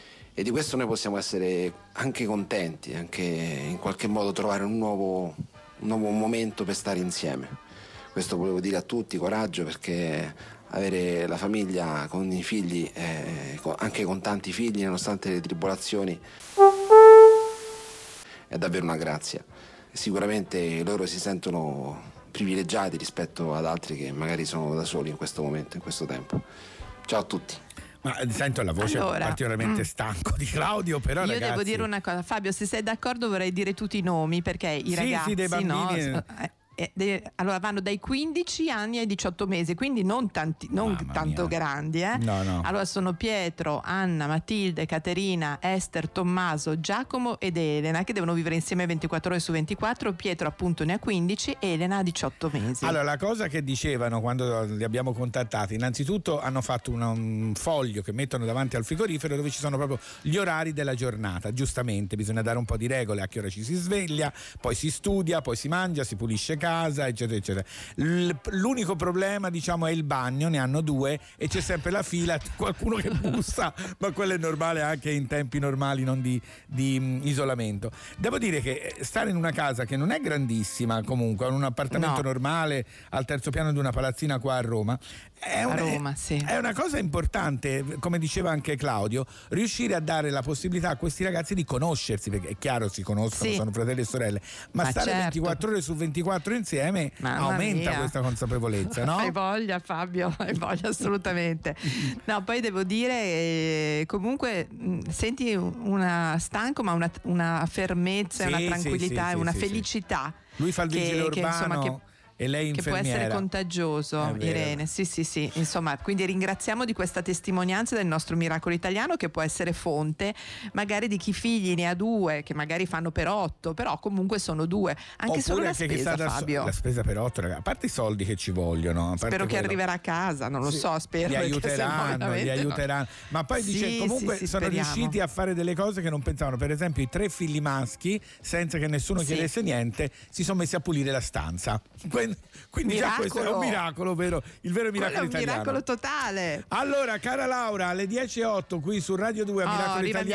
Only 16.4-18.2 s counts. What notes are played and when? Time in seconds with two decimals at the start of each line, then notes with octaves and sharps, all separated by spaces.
16.59 G4
16.91 A4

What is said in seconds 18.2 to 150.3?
è davvero una grazia. Sicuramente loro si sentono privilegiati rispetto ad altri che magari sono da soli in questo momento, in questo tempo. Ciao a tutti. Ma sento la voce Allora, particolarmente mm. stanco di Claudio, però Io ragazzi, devo dire una cosa, Fabio, se sei d'accordo vorrei dire tutti i nomi perché i Sì, sì, ragazzi dei bambini. no, eh, eh, de- allora vanno dai 15 anni ai 18 mesi, quindi non, tanti, non tanto grandi. eh. No, no. Allora sono Pietro, Anna, Matilde, Caterina, Esther, Tommaso, Giacomo ed Elena che devono vivere insieme 24 ore su 24. Pietro appunto ne ha 15, Elena ha 18 mesi. Allora, la cosa che dicevano quando li abbiamo contattati, innanzitutto hanno fatto una- un foglio che mettono davanti al frigorifero dove ci sono proprio gli orari della giornata. Giustamente, bisogna dare un po' di regole a che ora ci si sveglia, poi si studia, poi si mangia, si pulisce casa, eccetera, eccetera. L'unico problema, diciamo, è il bagno, ne hanno due e c'è sempre la fila, qualcuno che bussa, ma quello è normale anche in tempi normali, non di, di, mm, isolamento. Devo dire che eh, stare in una casa che non è grandissima comunque, in un appartamento No. normale al terzo piano di una palazzina qua a Roma, è, A un- Roma, sì. è una cosa importante, come diceva anche Claudio, riuscire a dare la possibilità a questi ragazzi di conoscersi, perché è chiaro si conoscono, Sì. sono fratelli e sorelle, ma, Ma stare certo. 24 ore su 24 insieme Mamma aumenta mia. questa consapevolezza, no? Hai voglia Fabio, hai voglia assolutamente. No, poi devo dire, eh, comunque mh, senti una stanco ma una, una fermezza, Sì, una tranquillità e una felicità. Lui fa il che- vigile che, urbano insomma, che- e lei che può essere contagioso. Irene. Sì, sì, sì. Insomma, quindi ringraziamo di questa testimonianza del nostro miracolo italiano che può essere fonte magari di chi figli ne ha due, che magari fanno per otto, però comunque sono due. Anche solo Oppure la anche chi spesa, so- Fabio. la spesa per 8, ragazzi. A parte i soldi che ci vogliono. Spero che quello. arriverà a casa, non lo Sì, so, spero. Li no aiuteranno, li aiuteranno. Ma poi dice Sì, comunque sì, sono speriamo. riusciti a fare delle cose che non pensavano. Per esempio, i tre figli maschi, senza che nessuno chiedesse niente, si sono messi a pulire la stanza. Que- Quindi già questo è un miracolo, vero? Il vero Quello miracolo è un italiano. miracolo totale. Allora, cara Laura, alle 10.08 qui su Radio 2 a Oh, Miracolo arriva il mio